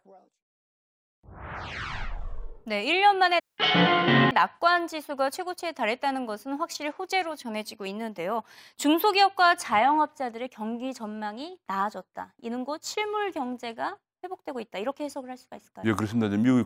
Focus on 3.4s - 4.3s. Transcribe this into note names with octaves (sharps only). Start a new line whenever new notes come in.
G#4 A4 C#5 F#5
F3 D4 B4
F4
C#3 A#3 C4 E4 F#4 G#4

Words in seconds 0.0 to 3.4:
Welch. 네, 1년 만에